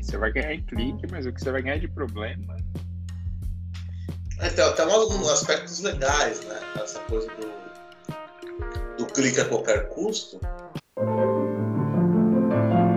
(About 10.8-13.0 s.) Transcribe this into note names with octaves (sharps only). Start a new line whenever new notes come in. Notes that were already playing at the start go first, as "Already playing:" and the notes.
A2 C5
A4
G3 C5
D4
A2
D3
F3
A3
C4
A2 D5
F3 F5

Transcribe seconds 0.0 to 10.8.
Você vai ganhar em clique, mas o que você vai ganhar de problema. É, tem, tem alguns aspectos legais, né? Essa coisa do, do clique a qualquer custo.